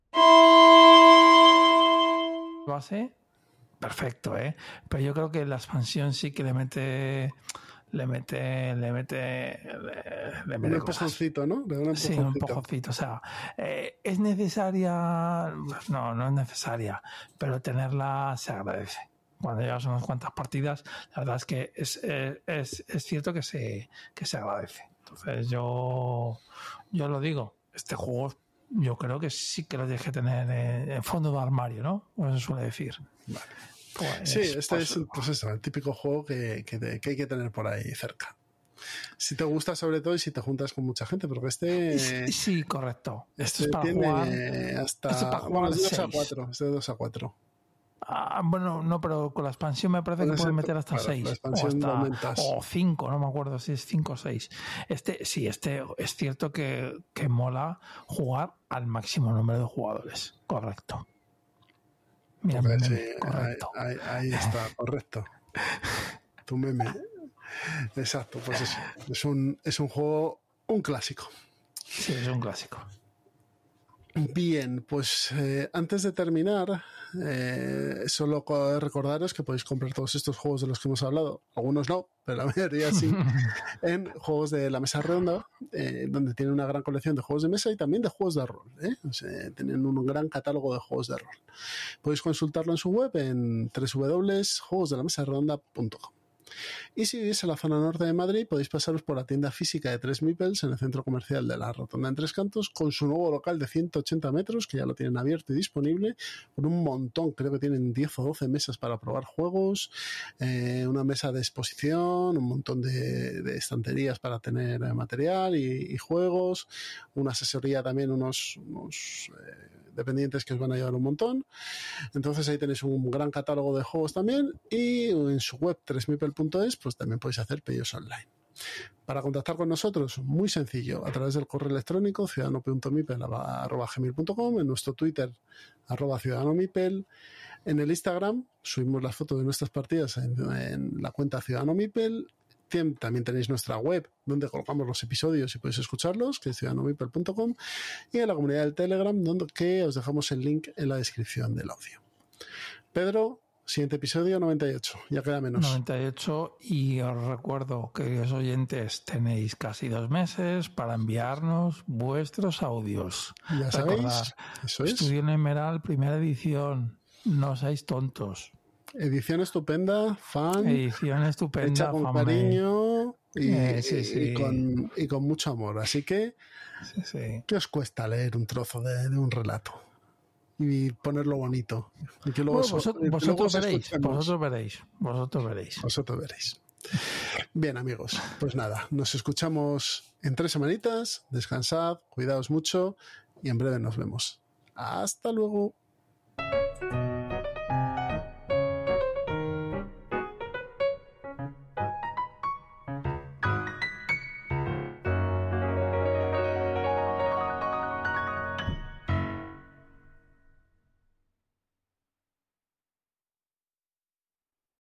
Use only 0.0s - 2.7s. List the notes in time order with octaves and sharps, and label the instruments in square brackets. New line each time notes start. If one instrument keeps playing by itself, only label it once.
[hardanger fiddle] E4 C6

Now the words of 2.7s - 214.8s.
base, perfecto, ¿eh? Pero yo creo que la expansión sí que le mete. Le mete. Le mete. Le, le Un mete cosas. empujoncito, ¿no? Le un Sí, un empujoncito. O sea, eh, ¿es necesaria? No, no es necesaria. Pero tenerla se agradece. Cuando llevas unas cuantas partidas, la verdad es que es, eh, es, es cierto que se, que se agradece. Entonces yo, yo lo digo, este juego yo creo que sí que lo tienes que tener eh, en fondo de armario, ¿no? Como se suele decir. Pues, Sí, este pues, es pues eso, el típico juego que, que hay que tener por ahí cerca. Si te gusta sobre todo y si te juntas con mucha gente, porque este, sí, sí, correcto. Este es para tiene jugar. hasta esto es para jugar bueno, es de 2 a seis. 4, es de 2 a 4. Ah, bueno, no, pero con la expansión me parece que Puede pueden meter hasta claro, 6 la o, expansión lo hasta, aumentas. o 5, no me acuerdo si es 5 o 6. Este, sí, este es cierto que, que mola jugar al máximo número de jugadores. Correcto. Mira, mi Sí, meme, ahí, correcto. ahí- ahí está, correcto. Tu meme. Exacto, pues eso. Es un, es un juego, un clásico. Sí, es un clásico. Bien, pues eh, antes de terminar, eh, solo co- recordaros que podéis comprar todos estos juegos de los que hemos hablado, algunos no, pero la mayoría sí, en juegos de la mesa redonda, eh, donde tienen una gran colección de juegos de mesa y también de juegos de rol. ¿eh? O sea, tienen un gran catálogo de juegos de rol. Podéis consultarlo en su web en www.juegosdelamesaredonda.com. Y si vivís en la zona norte de Madrid, podéis pasaros por la tienda física de Tres Mipels en el centro comercial de la Rotonda en Tres Cantos, con su nuevo local de 180 metros, que ya lo tienen abierto y disponible, con un montón, creo que tienen 10 o 12 mesas para probar juegos, eh, una mesa de exposición, un montón de, estanterías para tener eh, material y, juegos, una asesoría también, unos, eh, dependientes que os van a ayudar un montón. Entonces ahí tenéis un gran catálogo de juegos también y en su web 3000.es pues también podéis hacer pedidos online. Para contactar con nosotros, muy sencillo, a través del correo electrónico ciudadano.mipel.com, en nuestro Twitter, arroba ciudadanomipel, en el Instagram, subimos las fotos de nuestras partidas en, en la cuenta Ciudadano Mipel, también tenéis nuestra web donde colocamos los episodios y podéis escucharlos, que es ciudadanomipel.com, y en la comunidad del Telegram, donde que os dejamos el link en la descripción del audio. Pedro, Siguiente episodio 98, ya queda menos. 98 y os recuerdo, queridos oyentes, tenéis casi dos meses para enviarnos vuestros audios. Ya sabéis, eso es. Estudio Emerald, primera edición, no seáis tontos. Edición estupenda, fan. Edición estupenda, hecha con cariño y, eh, y, con, y, con, mucho amor. Así que, ¿qué os cuesta leer un trozo de, de un relato? Y ponerlo bonito. Y que luego bueno, vosotros, vosotros veréis, vosotros veréis, vosotros veréis. Vosotros veréis. Bien, amigos, pues nada, nos escuchamos en tres semanitas. Descansad, cuidaos mucho y en breve nos vemos. Hasta luego.